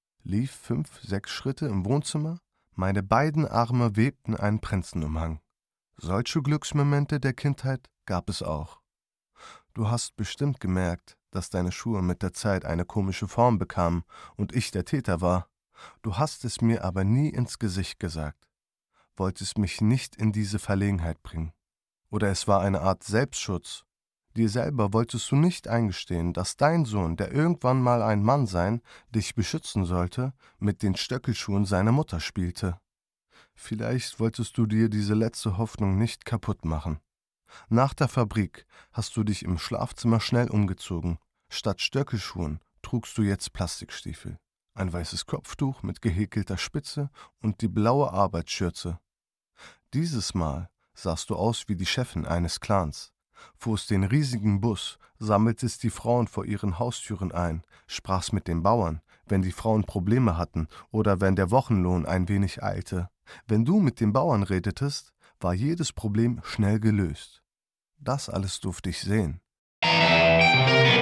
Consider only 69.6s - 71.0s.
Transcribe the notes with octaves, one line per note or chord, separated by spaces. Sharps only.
E3 A#5
E2 E5
G5
C3
A#4
B1 B3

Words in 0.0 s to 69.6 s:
lief fünf, sechs Schritte im Wohnzimmer, meine beiden Arme webten einen Prinzenumhang. Solche Glücksmomente der Kindheit gab es auch. Du hast bestimmt gemerkt, dass deine Schuhe mit der Zeit eine komische Form bekamen und ich der Täter war. Du hast es mir aber nie ins Gesicht gesagt, wolltest mich nicht in diese Verlegenheit bringen. Oder es war eine Art Selbstschutz. Dir selber wolltest du nicht eingestehen, dass dein Sohn, der irgendwann mal ein Mann sein, dich beschützen sollte, mit den Stöckelschuhen seiner Mutter spielte. Vielleicht wolltest du dir diese letzte Hoffnung nicht kaputt machen. Nach der Fabrik hast du dich im Schlafzimmer schnell umgezogen. Statt Stöckelschuhen trugst du jetzt Plastikstiefel, ein weißes Kopftuch mit gehäkelter Spitze und die blaue Arbeitsschürze. Dieses Mal sahst du aus wie die Chefin eines Clans, fuhrst den riesigen Bus, sammeltest die Frauen vor ihren Haustüren ein, sprachst mit den Bauern, wenn die Frauen Probleme hatten oder wenn der Wochenlohn ein wenig eilte. Wenn du mit den Bauern redetest, war jedes Problem schnell gelöst. Das alles durfte ich sehen,